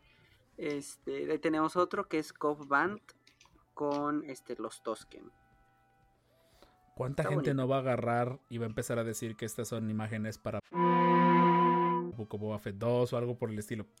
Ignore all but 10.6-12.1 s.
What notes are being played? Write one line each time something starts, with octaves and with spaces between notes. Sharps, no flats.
F3 B3 B5